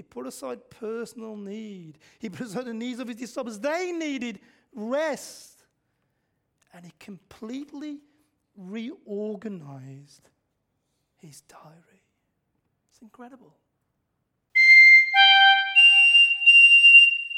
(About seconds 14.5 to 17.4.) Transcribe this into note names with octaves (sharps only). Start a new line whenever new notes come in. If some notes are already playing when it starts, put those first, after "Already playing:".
C7
G5
F7
F7